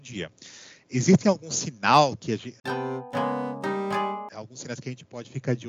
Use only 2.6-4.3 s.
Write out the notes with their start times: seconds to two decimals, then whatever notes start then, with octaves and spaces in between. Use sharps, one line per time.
2.65 C3 B3 G5 A5
3.13 C#3 G#3 A#3 B3
3.64 G3 D#4
3.90 G#3 G#4 D5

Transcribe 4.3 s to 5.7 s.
alguns sinais que a gente pode ficar de